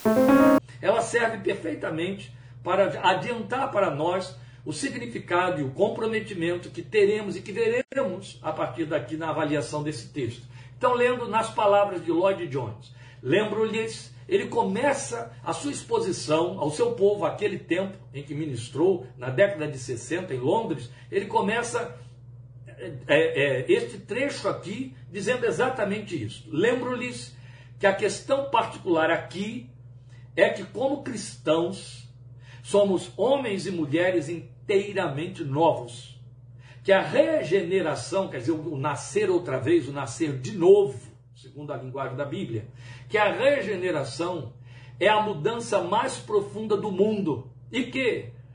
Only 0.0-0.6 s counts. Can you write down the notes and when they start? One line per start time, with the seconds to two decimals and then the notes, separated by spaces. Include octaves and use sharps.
0.05 A3
0.16 C4
0.28 C#4
0.39 D#4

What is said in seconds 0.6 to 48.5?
Ela serve perfeitamente para adiantar para nós o significado e o comprometimento que teremos e que veremos a partir daqui na avaliação desse texto. Então, lendo nas palavras de Lloyd Jones, lembro-lhes, ele começa a sua exposição ao seu povo, aquele tempo em que ministrou, na década de 60 em Londres, ele começa é, é, este trecho aqui dizendo exatamente isso. Lembro-lhes que a questão particular aqui é que, como cristãos, somos homens e mulheres inteiramente novos. Que a regeneração, quer dizer, o nascer outra vez, o nascer de novo, segundo a linguagem da Bíblia, que a regeneração é a mudança mais profunda do mundo e que,